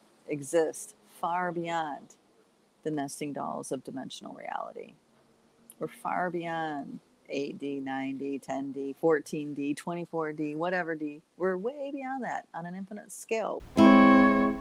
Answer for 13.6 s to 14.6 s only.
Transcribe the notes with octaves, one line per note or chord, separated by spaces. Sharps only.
G#3 C4 E4 C#5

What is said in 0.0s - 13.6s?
exist far beyond the nesting dolls of dimensional reality. We're far beyond 8D, 9D, 10D, 14D, 24D, whatever D. We're way beyond that on an infinite scale.